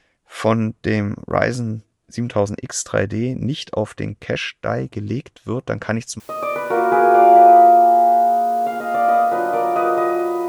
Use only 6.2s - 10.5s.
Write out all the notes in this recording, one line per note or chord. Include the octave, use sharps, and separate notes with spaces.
D#5
D5
B4
A#3 F4 F#4 A#4
G#4 B4
D5 F5
B4 D#5
F5
D#5
D5
B4 D#5
F#3 D4 F4 B4 D#5
A#4 D5
B4 D#5
B4 D#5